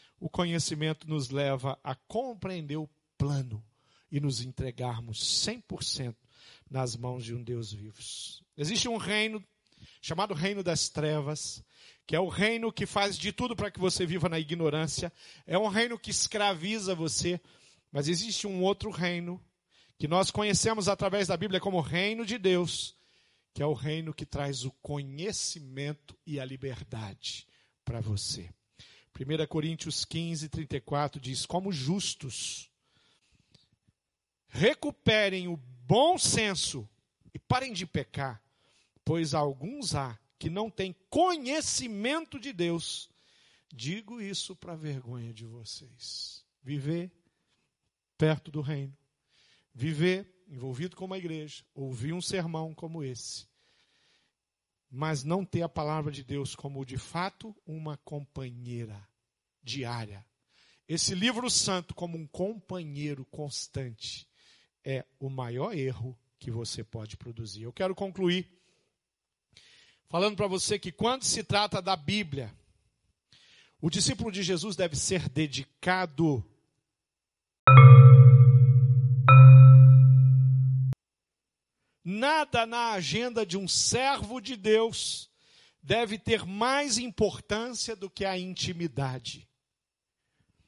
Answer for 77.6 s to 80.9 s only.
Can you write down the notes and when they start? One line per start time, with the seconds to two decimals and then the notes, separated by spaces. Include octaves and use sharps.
77.67 C3
77.77 A#2
79.28 C3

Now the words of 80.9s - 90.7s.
Nada na agenda de um servo de Deus deve ter mais importância do que a intimidade.